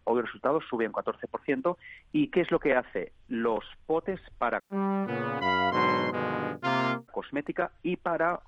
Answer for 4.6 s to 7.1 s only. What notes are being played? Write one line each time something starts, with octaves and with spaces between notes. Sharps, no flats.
G3
A#2 C#3 B3
F#2 F5 B5
G#2 B2 D3 F#3 C6
G2 B2 D3 D#3 F3 G#3
C3 A#3 F4